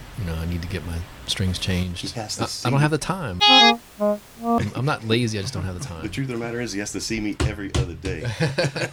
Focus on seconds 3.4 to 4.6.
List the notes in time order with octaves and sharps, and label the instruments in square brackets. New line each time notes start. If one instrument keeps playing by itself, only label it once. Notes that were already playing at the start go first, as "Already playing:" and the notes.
Already playing: [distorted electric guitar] G#4
[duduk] C4
A#3
G#3
A#3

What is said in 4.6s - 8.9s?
I'm, I'm not lazy. I just don't have the time. The truth of the matter is, he has to see me every other day.